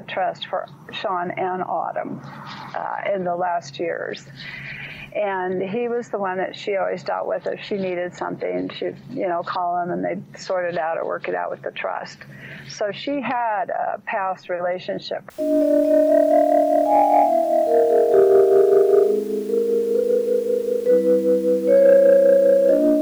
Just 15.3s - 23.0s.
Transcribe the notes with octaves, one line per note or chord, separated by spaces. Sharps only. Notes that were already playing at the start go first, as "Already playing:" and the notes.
B3 D4 F4 D#5
D5
D#5
E5
F5
G#5
G5
F#5
F5
B3 E4 E5
D#5
A#4
G#4
G4
G#4
G#4
G#3 C4 E4 A4
A#4
B4
G3 C4 E4 B4
C#5
C5
A#3 D4 F4 D#5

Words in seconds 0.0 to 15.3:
trust for Shawn and Autumn uh, in the last years. And he was the one that she always dealt with if she needed something. She'd, you know, call him and they'd sort it out or work it out with the trust. So she had a past relationship